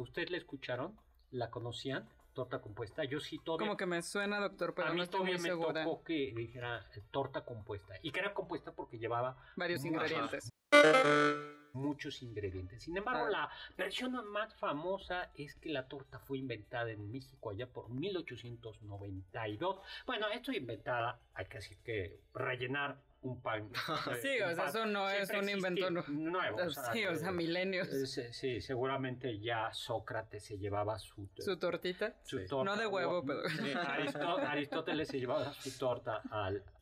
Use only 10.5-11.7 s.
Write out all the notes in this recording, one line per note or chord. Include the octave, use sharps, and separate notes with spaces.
D4
D#3
C4
D3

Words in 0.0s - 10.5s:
¿Ustedes la escucharon? ¿La conocían? Torta compuesta. Yo sí todavía Como que me suena, doctor, pero a mí no estoy muy todavía me segura. tocó que dijera eh, torta compuesta y que era compuesta porque llevaba Varios muchos- ingredientes.